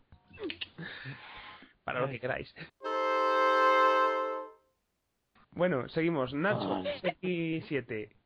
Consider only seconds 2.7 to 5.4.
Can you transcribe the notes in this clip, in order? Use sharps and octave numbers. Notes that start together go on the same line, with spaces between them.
D#4 G4 A4 C5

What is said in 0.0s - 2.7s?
Para lo que queráis.